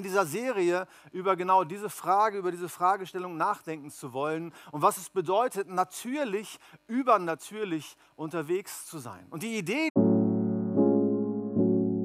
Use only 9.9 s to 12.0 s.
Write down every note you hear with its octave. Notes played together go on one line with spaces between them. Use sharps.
A2 F#3 C#4
A2 G#3 C#4 F4
A2 F#3 C#4 F#4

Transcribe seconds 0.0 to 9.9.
dieser Serie über genau diese Frage, über diese Fragestellung nachdenken zu wollen und was es bedeutet, natürlich, übernatürlich unterwegs zu sein. Und die Idee